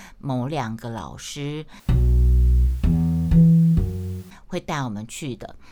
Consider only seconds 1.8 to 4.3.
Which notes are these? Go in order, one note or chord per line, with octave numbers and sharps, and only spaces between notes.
B1
E2
E3
F#2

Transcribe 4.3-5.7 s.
会带我们去的。